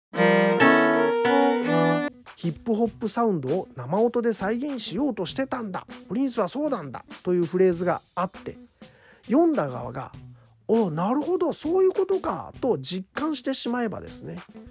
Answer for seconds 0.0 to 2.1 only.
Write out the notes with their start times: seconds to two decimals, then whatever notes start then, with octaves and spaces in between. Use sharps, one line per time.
0.15 F3 G3 A#4
0.60 D#3 B3 C#4 E4 A4
0.95 A#4
1.25 B3 C#4
1.63 E3 D4